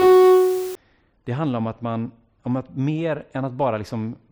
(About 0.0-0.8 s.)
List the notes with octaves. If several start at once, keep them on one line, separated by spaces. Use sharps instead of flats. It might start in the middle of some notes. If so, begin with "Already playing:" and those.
Already playing: F#4